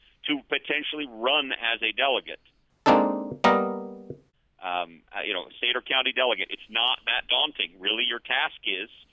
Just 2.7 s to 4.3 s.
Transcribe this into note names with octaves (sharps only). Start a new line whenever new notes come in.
G#3 A#3 C4 D4 D#4 A4
G3 A#3 B3 A#4 D#5